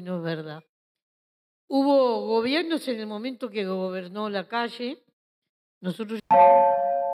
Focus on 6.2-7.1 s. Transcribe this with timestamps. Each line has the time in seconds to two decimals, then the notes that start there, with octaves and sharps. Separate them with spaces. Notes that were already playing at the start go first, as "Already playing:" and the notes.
6.31 C#5 F5 A5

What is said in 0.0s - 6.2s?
no es verdad. Hubo gobiernos en el momento que gobernó la calle, nosotros